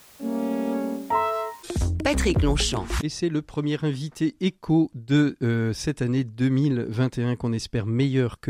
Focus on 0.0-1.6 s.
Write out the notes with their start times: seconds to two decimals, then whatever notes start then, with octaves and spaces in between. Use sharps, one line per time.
0.21 G3 A3 A#3 C#4
1.10 A4 E5 A#5 C6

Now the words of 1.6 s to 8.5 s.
Patrick Longchamp. Et c'est le premier invité écho de euh, cette année 2021 qu'on espère meilleur que